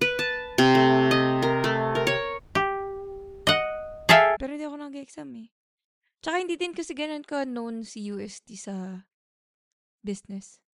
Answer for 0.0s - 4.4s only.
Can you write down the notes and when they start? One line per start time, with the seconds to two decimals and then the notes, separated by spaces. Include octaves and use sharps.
0.01 B4
0.19 A5
0.58 C3
0.75 A3
1.11 D#5
1.42 A#4
1.64 A3
1.95 A#4
2.07 C#5
2.55 G4
3.47 D#5 F#5
4.09 G#4 A4 E5 F5 G5